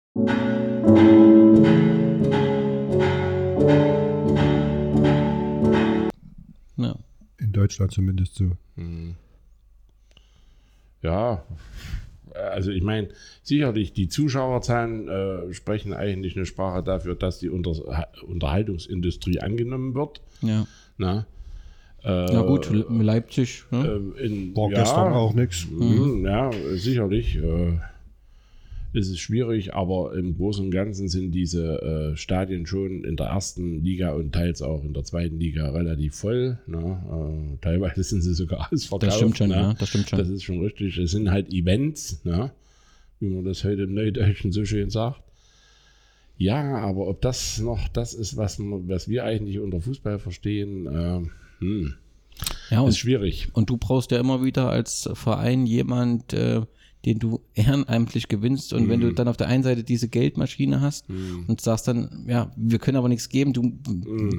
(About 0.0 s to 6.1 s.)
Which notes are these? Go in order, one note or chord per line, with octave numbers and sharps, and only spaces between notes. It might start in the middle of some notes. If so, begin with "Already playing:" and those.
B2 A3 C#4
A2 G#3 C#4 E4
C#3 E3 A3
C#3 G#3 C#4 G#4
F#2 C#3 F#3
D3 G#3 D4 A4
D2 D3 F#3 A3
D3 F#3 A3 D4
A2 F#3 A3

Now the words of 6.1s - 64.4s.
Ja. In Deutschland zumindest so. Mhm ja, also ich meine, sicherlich die Zuschauerzahlen äh, sprechen eigentlich eine Sprache dafür, dass die Unter Unterhaltungsindustrie angenommen wird. Ja. Na, äh, Na gut, Leipzig. Ne? Äh, in, War ja, gestern auch nichts. Mhm. Ja, sicherlich. Äh, ist es schwierig, aber im Großen und Ganzen sind diese äh, Stadien schon in der ersten Liga und teils auch in der zweiten Liga relativ voll. Ne? Äh, teilweise sind sie sogar ausverkauft. Das stimmt schon, ne? ja, das stimmt schon. Das ist schon richtig. Es sind halt Events, ne? wie man das heute im Neudeutschen so schön sagt. Ja, aber ob das noch das ist, was, was wir eigentlich unter Fußball verstehen, äh, hm, ja, und, ist schwierig. Und du brauchst ja immer wieder als Verein jemand, äh, den du ehrenamtlich gewinnst. Und mm. wenn du mhm. dann auf der einen Seite diese Geldmaschine hast mm. und sagst dann, ja, wir können aber nichts geben, du, mm.